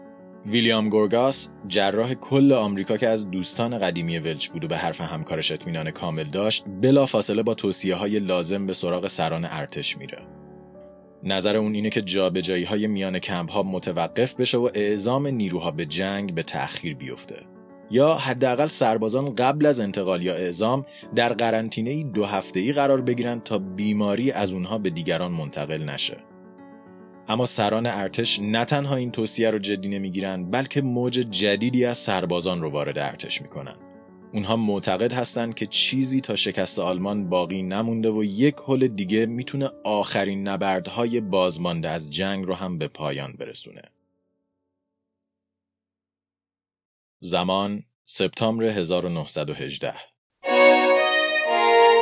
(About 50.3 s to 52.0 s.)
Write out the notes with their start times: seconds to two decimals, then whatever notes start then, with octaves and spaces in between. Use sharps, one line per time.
50.45 B3 D#4 F#4 C#5
50.97 D#5
51.48 A#3 F4 G#4 A#4 A#5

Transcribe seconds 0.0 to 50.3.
ویلیام گورگاس جراح کل آمریکا که از دوستان قدیمی ولچ بود و به حرف همکارش اطمینان کامل داشت بلا فاصله با توصیه های لازم به سراغ سران ارتش میره. نظر اون اینه که جابجایی های میان کمپ ها متوقف بشه و اعزام نیروها به جنگ به تأخیر بیفته. یا حداقل سربازان قبل از انتقال یا اعزام در قرنطینه دو ای قرار بگیرند تا بیماری از اونها به دیگران منتقل نشه. اما سران ارتش نه تنها این توصیه رو جدی نمی‌گیرند بلکه موج جدیدی از سربازان رو وارد ارتش می‌کنن. اونها معتقد هستند که چیزی تا شکست آلمان باقی نمونده و یک حل دیگه می‌تونه آخرین نبردهای بازمانده از جنگ رو هم به پایان برسونه. زمان سپتامبر 1918